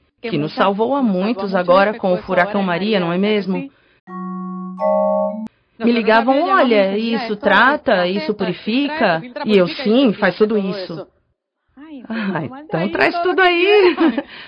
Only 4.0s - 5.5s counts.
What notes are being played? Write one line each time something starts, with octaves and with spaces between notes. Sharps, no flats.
F#3 F4 C#6
G3 C#5 D#5 G5 A5 C#6
A3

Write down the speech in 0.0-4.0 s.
que nos salvou a muitos agora com o furacão Maria, não é mesmo?